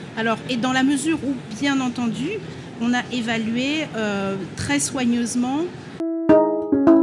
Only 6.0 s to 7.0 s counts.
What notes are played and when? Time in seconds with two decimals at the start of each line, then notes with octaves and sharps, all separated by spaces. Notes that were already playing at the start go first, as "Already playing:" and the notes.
Already playing: E4
6.29 D#4 G#4
6.72 C#4
6.87 E4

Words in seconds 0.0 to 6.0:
Alors, et dans la mesure où, bien entendu, on a évalué euh, très soigneusement,